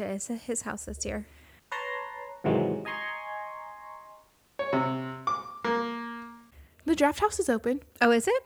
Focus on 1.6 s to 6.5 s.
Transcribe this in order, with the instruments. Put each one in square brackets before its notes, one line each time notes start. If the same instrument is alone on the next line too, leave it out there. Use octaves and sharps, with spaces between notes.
[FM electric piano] B4 C#5 A5 A#5 C6
G#2 C3 D#3 E3 F#3 G#3
D#5 G#5 A#5 C6 C#6
[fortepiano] C#5
C3
D6
A#3